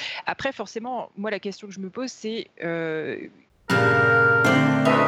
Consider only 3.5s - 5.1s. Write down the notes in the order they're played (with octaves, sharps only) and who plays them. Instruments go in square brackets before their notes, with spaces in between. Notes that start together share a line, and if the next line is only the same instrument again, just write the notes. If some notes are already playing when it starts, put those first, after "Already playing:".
[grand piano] G2 [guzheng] A#2 C#3 [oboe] A#4
[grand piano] D3 A3 C4 [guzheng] C5 D5
[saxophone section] D2 E5 [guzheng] C#4 [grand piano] B4 [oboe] D#5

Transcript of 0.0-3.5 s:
Après, forcément, moi, la question que je me pose, c'est euh,